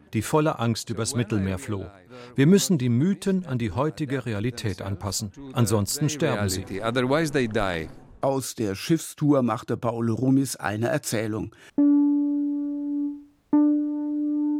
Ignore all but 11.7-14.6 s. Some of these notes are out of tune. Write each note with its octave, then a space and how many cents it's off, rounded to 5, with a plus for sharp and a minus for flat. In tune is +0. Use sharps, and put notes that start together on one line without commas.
D4 -30
D4 +15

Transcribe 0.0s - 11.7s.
die voller Angst übers Mittelmeer floh. Wir müssen die Mythen an die heutige Realität anpassen, ansonsten sterben sie. Aus der Schiffstour machte Paolo Rumis eine Erzählung.